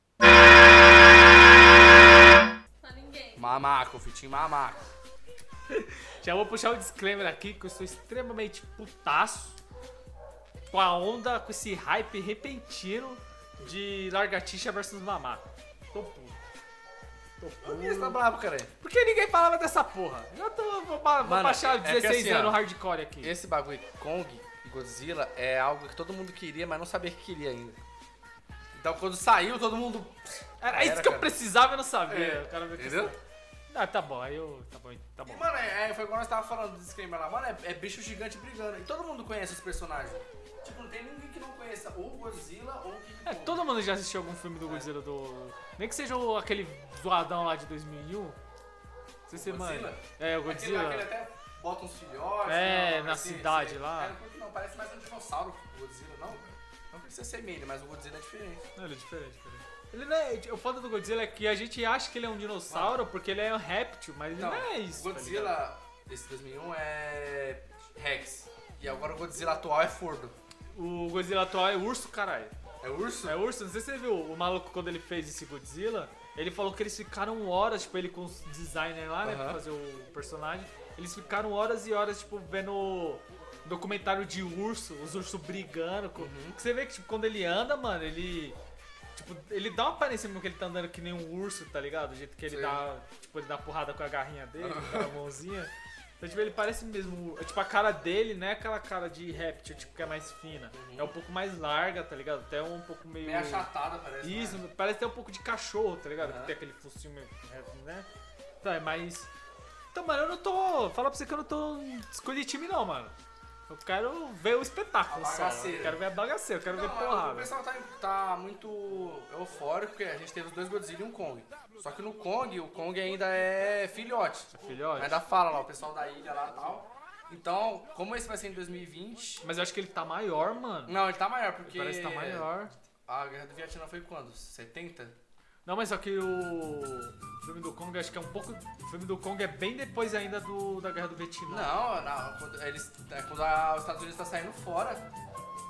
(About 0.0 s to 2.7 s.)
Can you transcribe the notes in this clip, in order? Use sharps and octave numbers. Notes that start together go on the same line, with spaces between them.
D2 G3 F4 B4 G#6 A#6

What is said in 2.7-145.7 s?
Pra ninguém. Mamaco, fitinho Mamaco. Já vou puxar o disclaimer aqui que eu sou extremamente putaço com a onda, com esse hype repentino de Largatixa versus Mamá. Tô puto. Tô Por que você tá puto. bravo, cara? Porque ninguém falava dessa porra. Eu tô, vou, vou Mano, baixar é- é que 16 assim, anos hardcore aqui. Esse bagulho Kong e Godzilla é algo que todo mundo queria, mas não sabia que queria ainda. Então quando saiu, todo mundo. Era, Era, isso que eu cara. precisava e não sabia. É, O cara com entendeu? Ah, tá bom, aí eu. Tá bom, tá E, bom. mano, é, é, foi igual nós tava falando do disclaimer lá, mano, é, é bicho gigante brigando. E todo mundo conhece os personagens. Tipo, não tem ninguém que não conheça ou o Godzilla ou o King É, Kong. todo mundo já assistiu algum filme do Godzilla do. Nem que seja o- aquele zoadão lá de 2001. Não sei se, Godzilla? mano. É, o Aquele Godzilla. lá que ele até bota uns filhotes. É, não, na esse- cidade esse- lá. É, não parece mais um dinossauro que o Godzilla, não. Não precisa ser meio, mas o Godzilla é diferente. Não, ele é diferente, diferente. Ele não é, o foda do Godzilla é que a gente acha que ele é um dinossauro porque ele é um réptil, mas ele não, é isso. o tá? Godzilla, esse 2001 é Rex. E agora o Godzilla atual é Fordo. o Godzilla atual é urso, caralho. É urso? É urso, não sei se você viu, o maluco quando ele fez esse Godzilla, ele falou que eles ficaram horas, tipo, ele com os designers lá, né, pra Aham. fazer o personagem, eles ficaram horas e horas, tipo, vendo documentário de urso, os ursos brigando. Com... Uhum. Que você vê que, tipo, quando ele anda, mano, ele. Tipo, ele dá uma aparência mesmo que ele tá andando que nem um urso, tá ligado? Do jeito que ele Sim. dá. Tipo, ele dá porrada com a garrinha dele, com a mãozinha. Então, tipo, ele parece mesmo. Tipo, a cara dele não é aquela cara de réptil, tipo, que é mais fina. É um pouco mais larga, tá ligado? Até um pouco meio. Meio achatada, parece. Isso, né? parece ter um pouco de cachorro, tá ligado? Aham. Que tem aquele focinho meio, né? Então, é mais. Então, mano, eu não tô. Fala pra você que eu não tô escolhi time, não, mano. Eu quero ver o espetáculo A só. Eu quero ver a bagaceira, eu quero ver mas O porrada. pessoal tá, tá muito eufórico porque a gente teve os dois Godzilla e um Kong. Só que no Kong, o Kong ainda é filhote. Filhote. Ainda fala lá, o pessoal da ilha lá e tal. Então, como esse vai ser em 2020. Mas eu acho que ele tá maior, mano. Não, ele tá maior, porque. Parece que tá maior. A guerra do Vietnã foi quando? 70? Não, mas só que o filme do Kong, acho que é um pouco. O filme do Kong é bem depois ainda do, da Guerra do Vietnã. Não, não quando, eles, é quando a- os Estados Unidos tá saindo fora.